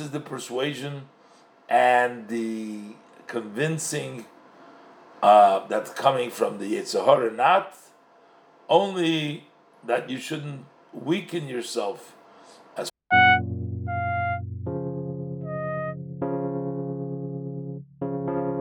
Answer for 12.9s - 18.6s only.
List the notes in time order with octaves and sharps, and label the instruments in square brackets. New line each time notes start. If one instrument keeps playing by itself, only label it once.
[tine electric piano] F#2 A#2 [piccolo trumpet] F#5
[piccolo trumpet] F5
[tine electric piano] C#3 F3
[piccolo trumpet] D#5
[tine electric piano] C#3 F3
C#3 F3
C#3 F3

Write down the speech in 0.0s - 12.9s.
is the persuasion and the convincing uh, that's coming from the Yetzer Hara, not only that you shouldn't weaken yourself as